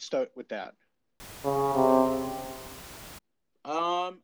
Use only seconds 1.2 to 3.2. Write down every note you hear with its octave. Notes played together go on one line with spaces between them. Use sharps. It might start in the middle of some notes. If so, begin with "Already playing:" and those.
C#3
C3